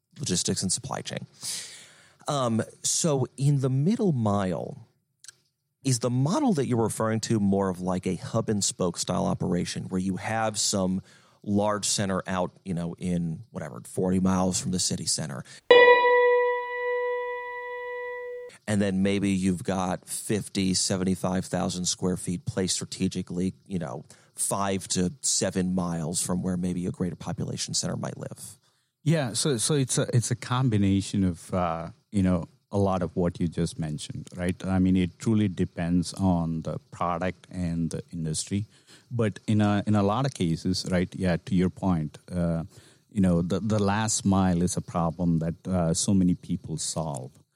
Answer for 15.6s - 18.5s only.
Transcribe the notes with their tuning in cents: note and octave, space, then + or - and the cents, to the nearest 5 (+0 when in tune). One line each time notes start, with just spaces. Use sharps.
B4 -15